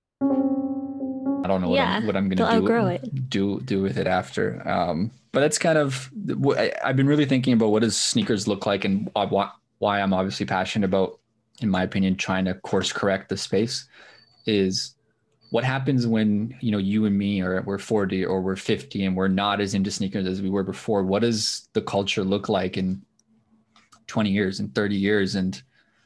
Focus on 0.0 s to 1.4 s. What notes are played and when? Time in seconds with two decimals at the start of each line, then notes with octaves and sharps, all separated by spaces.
0.21 C#4
0.30 C4
0.39 C#4
1.00 C4
1.26 C#4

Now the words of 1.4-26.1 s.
I don't know what, I'm, what I'm gonna do outgrow it. do do with it after. Um, but that's kind of I've been really thinking about what does sneakers look like, and why, why I'm obviously passionate about, in my opinion, trying to course correct the space is what happens when you know you and me are we're 40 or we're 50 and we're not as into sneakers as we were before. What does the culture look like in 20 years and 30 years and